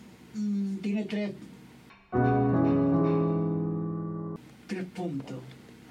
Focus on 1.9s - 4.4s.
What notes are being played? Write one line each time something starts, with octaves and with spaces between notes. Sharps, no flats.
C#2 B2 B3 F#4
F#2 E3 C#4 E4 G#4
G#2 E3 G#3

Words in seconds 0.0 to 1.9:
mm, tiene tres,